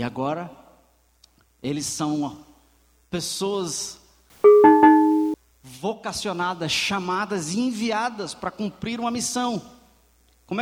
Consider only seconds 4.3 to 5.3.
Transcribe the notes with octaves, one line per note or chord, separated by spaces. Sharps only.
G#4
D#4
D#4